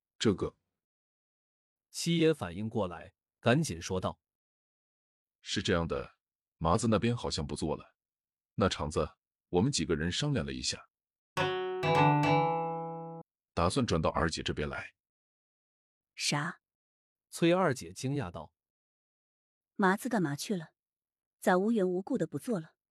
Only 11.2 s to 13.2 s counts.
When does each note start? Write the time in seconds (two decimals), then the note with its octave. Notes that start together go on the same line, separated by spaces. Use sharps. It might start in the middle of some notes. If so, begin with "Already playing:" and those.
11.37 F#3
11.83 E3
11.95 D3
12.23 E3